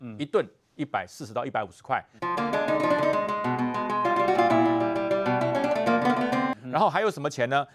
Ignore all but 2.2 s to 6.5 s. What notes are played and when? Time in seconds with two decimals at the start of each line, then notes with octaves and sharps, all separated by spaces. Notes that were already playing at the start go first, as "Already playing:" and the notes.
2.22 F3
2.37 D3 A#3
2.53 G#3 D4
2.68 D3 D#4
2.80 D#4
2.83 F3
2.90 D4
2.98 D3 D#4
3.13 G#3
3.28 G#3
3.44 B2
3.59 B2
3.74 G#3
3.90 G#3
4.05 G3 F4
4.16 F4
4.19 G3
4.28 F#4
4.35 A#2 F4
4.50 A#2 E4
4.65 G3
4.80 G3
4.96 G3
5.11 G3
5.26 B2
5.41 B2 E4
5.55 G3 C#4
5.64 D4
5.71 G3
5.75 A3
5.86 F3 A#3
6.02 D3 B3
6.09 A#3
6.16 A3 B3
6.32 D3 C4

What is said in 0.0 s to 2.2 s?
一吨一百四十到一百五十块，